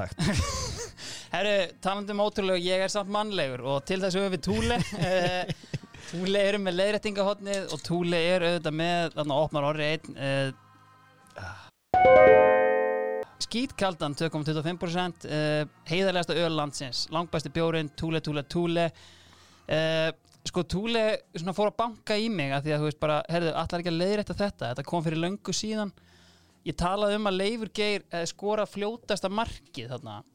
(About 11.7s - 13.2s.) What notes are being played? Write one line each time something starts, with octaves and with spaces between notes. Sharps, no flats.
F#5
C5
D#5
A4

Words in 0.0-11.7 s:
sagt Herru, talandi um ótrúlega, ég er samt mannlegur og til þess höfum við Túle Eh, Túle eru með leiðrættingahotnið og Túle er auðvitað með þarna opnar orri einn uh,